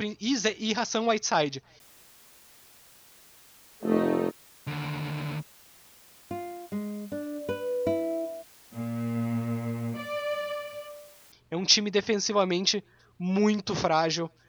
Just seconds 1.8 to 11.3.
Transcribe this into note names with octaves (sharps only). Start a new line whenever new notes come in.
F1 A3 D#4
D#2 D3
F4
G#3
D4
B4
E4
A#2
D5